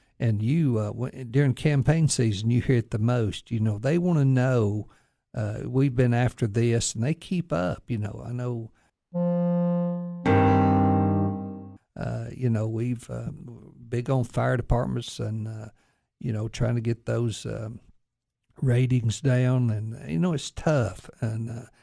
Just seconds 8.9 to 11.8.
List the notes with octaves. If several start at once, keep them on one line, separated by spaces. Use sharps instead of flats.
F3
G2 D#3 C4